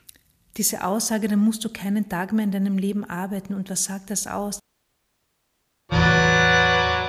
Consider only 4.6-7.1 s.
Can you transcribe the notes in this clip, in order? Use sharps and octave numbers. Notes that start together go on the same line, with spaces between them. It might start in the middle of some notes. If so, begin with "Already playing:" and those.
E2 A2 E3 F#3 B4 D5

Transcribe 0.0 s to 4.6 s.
diese Aussage, dann musst du keinen Tag mehr in deinem Leben arbeiten. Und was sagt das aus?